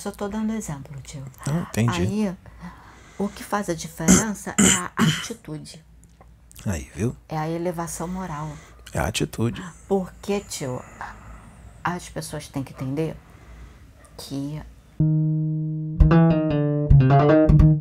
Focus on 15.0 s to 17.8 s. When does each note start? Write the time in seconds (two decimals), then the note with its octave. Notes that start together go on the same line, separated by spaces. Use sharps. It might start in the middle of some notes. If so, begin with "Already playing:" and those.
Already playing: D#3
16.00 D#3
16.11 E3
16.30 D#3
16.50 D3
16.90 C#3
17.00 C3
17.10 C#3
17.19 D3
17.29 D#3
17.49 D#3
17.59 D#3